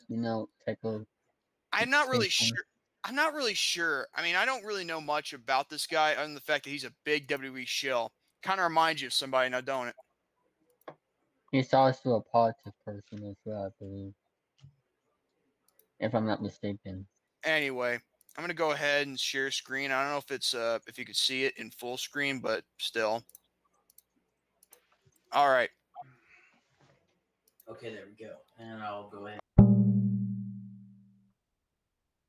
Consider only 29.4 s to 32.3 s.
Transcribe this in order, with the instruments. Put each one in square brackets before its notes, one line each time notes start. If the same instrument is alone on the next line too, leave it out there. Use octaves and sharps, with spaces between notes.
[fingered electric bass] A#2 G3 G#3